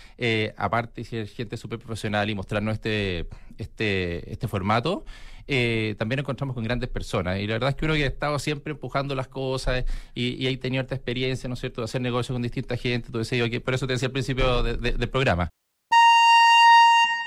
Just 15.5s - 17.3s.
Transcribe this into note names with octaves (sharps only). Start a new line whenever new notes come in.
A#5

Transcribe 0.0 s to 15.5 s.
eh, aparte de ser gente súper profesional y mostrarnos este, este, este formato, eh, también nos encontramos con grandes personas. Y la verdad es que uno que ha estado siempre empujando las cosas y, y ha tenido harta experiencia, ¿no es cierto?, de hacer negocios con distinta gente. Entonces, yo que por eso te decía al principio de- de- del programa.